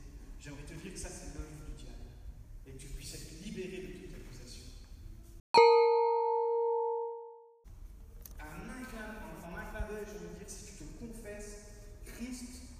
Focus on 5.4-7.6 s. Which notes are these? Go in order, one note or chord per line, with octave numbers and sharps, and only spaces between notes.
A#4 A5 A#5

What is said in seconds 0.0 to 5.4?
accusé. J'aimerais te dire que ça c'est l'œuvre du diable et que tu puisses être libéré de toute accusation.